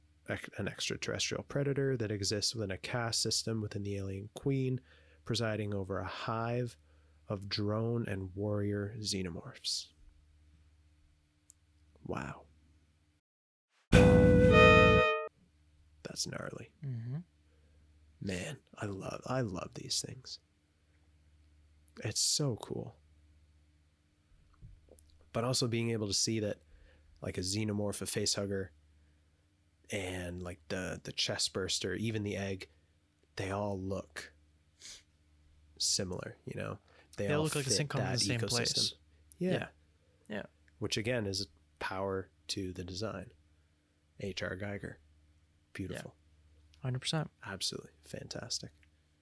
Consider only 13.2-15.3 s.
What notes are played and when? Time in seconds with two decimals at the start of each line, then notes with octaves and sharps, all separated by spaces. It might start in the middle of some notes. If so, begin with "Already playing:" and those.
13.93 A#1 E2 G2 B4
14.50 A4 D#5